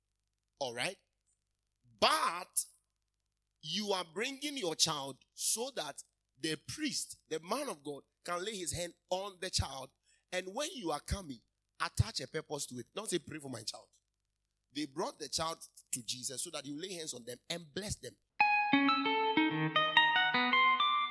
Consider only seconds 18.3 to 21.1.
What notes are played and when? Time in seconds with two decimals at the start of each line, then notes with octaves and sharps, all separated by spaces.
18.40 G#5
18.73 C#4
18.89 E6
19.06 A4
19.37 D#4
19.51 D#3
19.76 D#5
19.97 A#5
20.16 F#5
20.34 B3
20.53 C6
20.80 D6